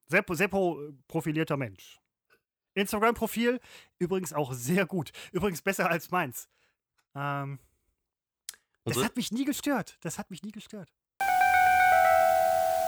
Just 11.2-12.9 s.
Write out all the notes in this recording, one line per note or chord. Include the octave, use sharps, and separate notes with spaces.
G5
F#5
G5
F#5
G5
F#5
E5
E5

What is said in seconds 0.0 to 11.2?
Seppo, Seppo, äh, profilierter Mensch. Instagram-Profil übrigens auch sehr gut. Übrigens besser als meins. Ähm, das Unsere- hat mich nie gestört. Das hat mich nie gestört.